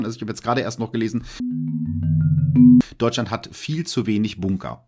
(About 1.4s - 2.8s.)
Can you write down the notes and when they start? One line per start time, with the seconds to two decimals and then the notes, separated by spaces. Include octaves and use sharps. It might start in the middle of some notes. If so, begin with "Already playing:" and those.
Already playing: B3
1.51 D#3
1.68 A#3
1.86 F#2
2.03 D#3
2.21 C#3
2.38 C#3
2.56 B3